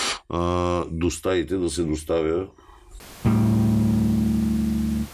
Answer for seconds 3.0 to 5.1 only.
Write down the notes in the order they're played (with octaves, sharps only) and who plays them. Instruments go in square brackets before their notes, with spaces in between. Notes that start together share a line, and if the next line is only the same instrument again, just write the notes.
[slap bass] D2 A2 G3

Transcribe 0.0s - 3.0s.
а, до стаите да се доставя